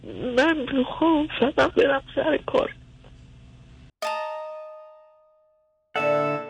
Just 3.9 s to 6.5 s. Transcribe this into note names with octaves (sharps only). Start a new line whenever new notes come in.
D#5 A5 A#5
A2 D3 A#3 A4 D5 E5 F#5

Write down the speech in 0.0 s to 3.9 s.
من می‌خوام فقط برم سر کار.